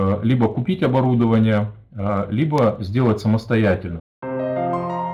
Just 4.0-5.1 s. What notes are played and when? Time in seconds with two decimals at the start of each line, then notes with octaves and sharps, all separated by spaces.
4.22 C3 C5
4.39 D#5
4.56 F3 F5
4.73 C6
4.90 A#5